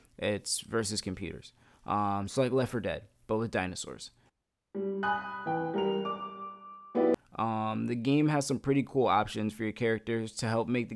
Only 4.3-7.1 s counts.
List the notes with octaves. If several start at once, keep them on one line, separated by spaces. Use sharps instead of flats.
G3
G#5 B5 D#6 F#6
E3 G5
G3 A#4 F7
D6
F#3 B3 E4 G4 D5